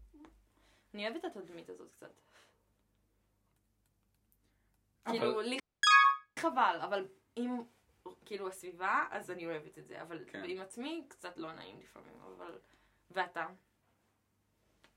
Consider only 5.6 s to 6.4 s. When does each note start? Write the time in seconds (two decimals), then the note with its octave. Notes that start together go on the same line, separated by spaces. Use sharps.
5.83 G#6
5.87 D#6
5.91 C#6